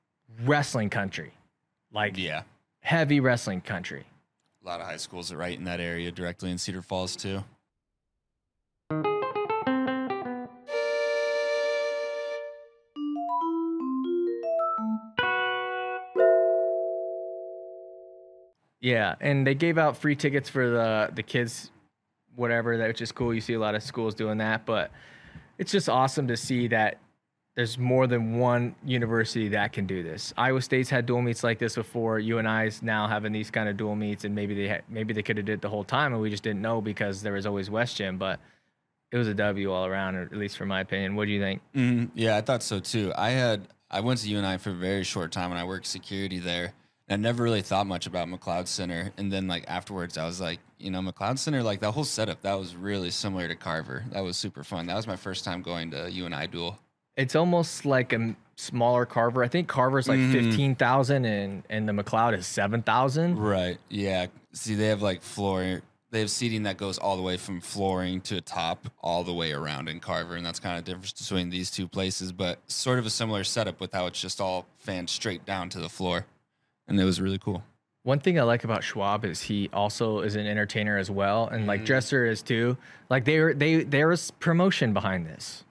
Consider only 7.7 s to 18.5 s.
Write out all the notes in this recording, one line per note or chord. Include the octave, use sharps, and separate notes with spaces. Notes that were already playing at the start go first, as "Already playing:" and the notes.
D#3
G#4
C5
G#4
A4
C4
C4
G4
B3
A#4 D5
D4
F5
B5
E4
C4
F4
A#4
E5
E6
A3
F#4 B4
F#4 A#4 C5 E5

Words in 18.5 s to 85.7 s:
Yeah, and they gave out free tickets for the the kids, whatever. That which is cool. You see a lot of schools doing that, but it's just awesome to see that there's more than one university that can do this. Iowa State's had dual meets like this before. UNI's now having these kind of dual meets, and maybe they had, maybe they could have did it the whole time, and we just didn't know because there was always West Gym. But it was a W all around, at least for my opinion. What do you think? hmm Yeah, I thought so too. I had I went to UNI for a very short time and I worked security there. And I never really thought much about McLeod Center. And then like afterwards, I was like, you know, McLeod Center, like that whole setup, that was really similar to Carver. That was super fun. That was my first time going to UNI dual. It's almost like a smaller Carver. I think Carver's like Mhm. fifteen thousand, and and the McLeod is seven thousand. Right. Yeah. See, they have like floor. They have seating that goes all the way from flooring to top, all the way around in Carver, and that's kind of difference between these two places. But sort of a similar setup with how it's just all fanned straight down to the floor, and it was really cool. One thing I like about Schwab is he also is an entertainer as well, and like Mhm. Dresser is too. Like they they there is promotion behind this.